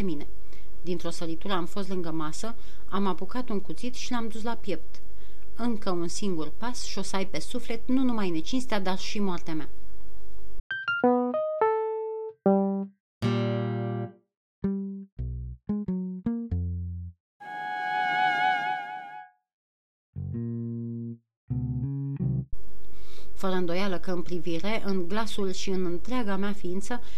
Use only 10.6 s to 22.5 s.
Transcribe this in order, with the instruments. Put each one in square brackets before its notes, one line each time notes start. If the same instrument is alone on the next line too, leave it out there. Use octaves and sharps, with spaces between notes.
[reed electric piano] G6
F6
B3
D#5
A4
G3
[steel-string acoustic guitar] A#2 G3
[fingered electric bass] G3
B1
G#3
F#3
A#3
F2
[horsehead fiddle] F#5 G#5
[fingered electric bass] F#1
A#2
C#2 B2
C#3
C2 C3 D#3 F#3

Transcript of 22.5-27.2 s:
fără îndoială că în privire, în glasul și în întreaga mea ființă,